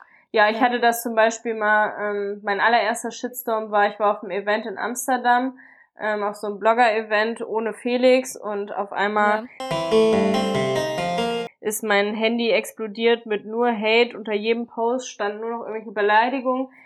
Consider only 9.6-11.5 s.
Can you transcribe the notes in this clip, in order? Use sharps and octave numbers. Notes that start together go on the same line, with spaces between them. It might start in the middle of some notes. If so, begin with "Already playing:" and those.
Already playing: C4
E3
A3
G2
C4
C3
D#4
F3
A#3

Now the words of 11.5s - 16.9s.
ist mein Handy explodiert mit nur Hate. Unter jedem Post stand nur noch irgendwelche Beleidigungen,